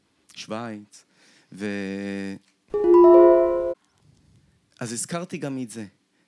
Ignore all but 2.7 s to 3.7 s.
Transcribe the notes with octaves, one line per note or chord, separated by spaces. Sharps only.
G#4
F4
B5
E5
C5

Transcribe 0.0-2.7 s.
שווייץ, ו...